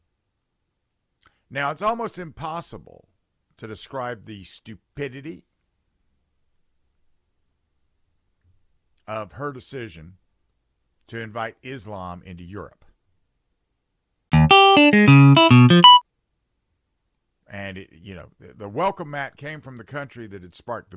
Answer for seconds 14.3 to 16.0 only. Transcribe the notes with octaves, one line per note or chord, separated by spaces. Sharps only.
D#2
G4
D4
G#3
C#3
E4
B2
F3
B5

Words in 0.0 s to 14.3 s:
Now, it's almost impossible to describe the stupidity of her decision to invite Islam into Europe.